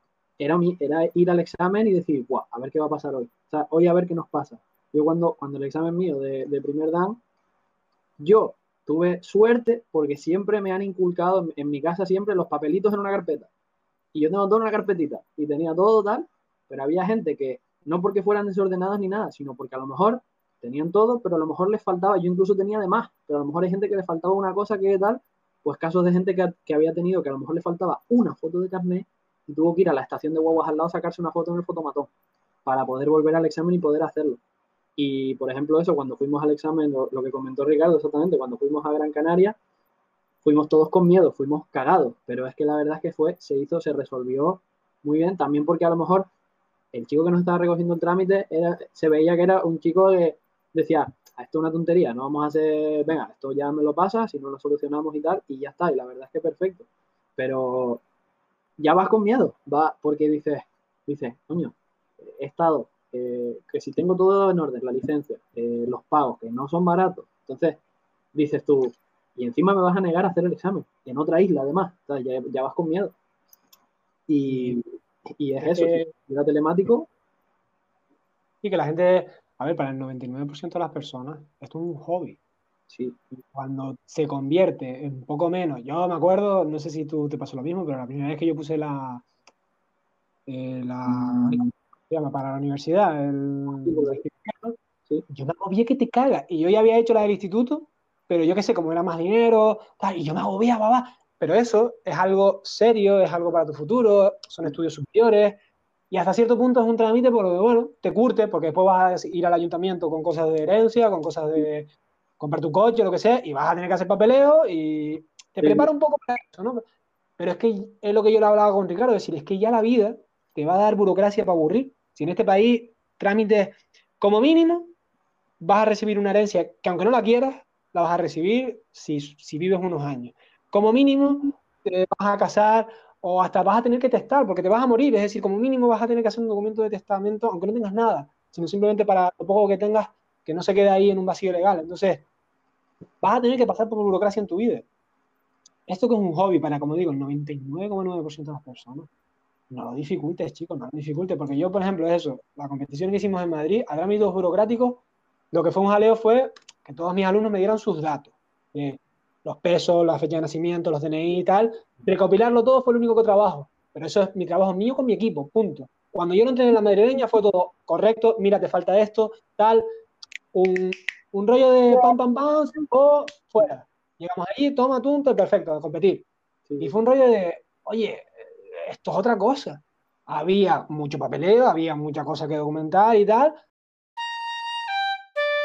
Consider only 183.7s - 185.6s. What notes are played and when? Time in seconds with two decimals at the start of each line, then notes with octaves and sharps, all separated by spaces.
184.17 A#5
184.87 G5
185.35 D5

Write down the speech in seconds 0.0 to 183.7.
era, era ir al examen y decir, Buah, a ver qué va a pasar hoy. O sea, hoy a ver qué nos pasa. Yo cuando, cuando el examen mío de, primer dan, yo tuve suerte porque siempre me han inculcado en, mi casa siempre los papelitos en una carpeta. Y yo tengo todo en una carpetita y tenía todo tal, pero había gente que no porque fueran desordenados ni nada, sino porque a lo mejor tenían todo, pero a lo mejor les faltaba, yo incluso tenía de más, pero a lo mejor hay gente que le faltaba una cosa que tal, pues casos de gente que, que había tenido que a lo mejor le faltaba una foto de carnet y tuvo que ir a la estación de guaguas al lado a sacarse una foto en el fotomatón para poder volver al examen y poder hacerlo. Y, por ejemplo, eso, cuando fuimos al examen, lo, que comentó Ricardo exactamente, cuando fuimos a Gran Canaria, fuimos todos con miedo, fuimos cagados, pero es que la verdad es que fue, se hizo, se resolvió muy bien, también porque a lo mejor el chico que nos estaba recogiendo el trámite era, se veía que era un chico que decía, ah, esto es una tontería, no vamos a hacer, venga, esto ya me lo pasa, si no lo solucionamos y tal, y ya está, y la verdad es que perfecto. Pero ya vas con miedo, va, porque dices, dices, coño, he estado que si tengo todo en orden, la licencia, eh, los pagos, que no son baratos, entonces dices tú, y encima me vas a negar a hacer el examen, en otra isla además, ya, vas con miedo. Y, es eso, eh, si era telemático. Y que la gente, a ver, para el 99% de las personas, esto es un hobby. Sí. Cuando se convierte en poco menos, yo me acuerdo, no sé si tú te pasó lo mismo, pero la primera vez que yo puse la, eh, la, llama para la universidad, yo me agobié que te caga. Y yo ya había hecho la del instituto, pero yo qué sé, como era más dinero, y yo me agobiaba, va. Pero eso es algo serio, es algo para tu futuro, son estudios superiores, y hasta cierto punto es un trámite por lo que, bueno, te curte, porque después vas a ir al ayuntamiento con cosas de herencia, con cosas de comprar tu coche, lo que sea, y vas a tener que hacer papeleo y te prepara un poco para eso, ¿no? Pero es que es lo que yo le hablaba con Ricardo, es decir, es que ya la vida te va a dar burocracia para aburrir. Si en este país trámites, como mínimo, vas a recibir una herencia que aunque no la quieras, la vas a recibir si, vives unos años. Como mínimo, te vas a casar o hasta vas a tener que testar porque te vas a morir. Es decir, como mínimo vas a tener que hacer un documento de testamento, aunque no tengas nada, sino simplemente para lo poco que tengas, que no se quede ahí en un vacío legal. Entonces, vas a tener que pasar por burocracia en tu vida. Esto que es un hobby para, como digo, el 99,9% de las personas, no lo dificultes, chicos, no lo dificultes, porque yo, por ejemplo, eso, la competición que hicimos en Madrid, a trámites burocráticos, lo que fue un jaleo fue que todos mis alumnos me dieran sus datos, los pesos, la fecha de nacimiento, los DNI y tal, recopilarlo todo fue lo único que trabajo, pero eso es mi trabajo mío con mi equipo, punto. Cuando yo no entré en la madrileña fue todo correcto, mira, te falta esto, tal, un, rollo de pam, pam, pam, o fuera. Llegamos allí, toma, tunto, perfecto, a competir. Y fue un rollo de, oye, esto es otra cosa. Había mucho papeleo, había mucha cosa que documentar y tal,